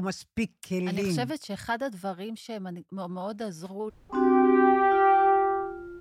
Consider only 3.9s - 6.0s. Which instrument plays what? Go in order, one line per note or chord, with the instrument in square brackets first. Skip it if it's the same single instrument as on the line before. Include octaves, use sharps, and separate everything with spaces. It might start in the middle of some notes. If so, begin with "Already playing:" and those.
[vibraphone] C4 D4 F#4 [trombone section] G4
[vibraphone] F4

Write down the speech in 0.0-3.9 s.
מספיק כלים. אני חושבת שאחד הדברים שהם אני- מאוד עזרו